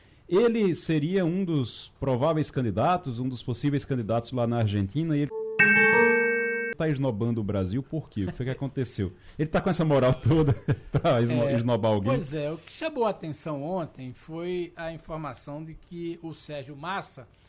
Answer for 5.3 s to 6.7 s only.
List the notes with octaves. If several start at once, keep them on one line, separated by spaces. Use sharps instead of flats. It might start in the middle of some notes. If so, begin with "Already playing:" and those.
Already playing: A3 A4
G#3 G#4 G6 A#6 C#7 E7
A3 A4
A#3 A#4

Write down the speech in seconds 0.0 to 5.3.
ele seria um dos prováveis candidatos, um dos possíveis candidatos lá na Argentina, e ele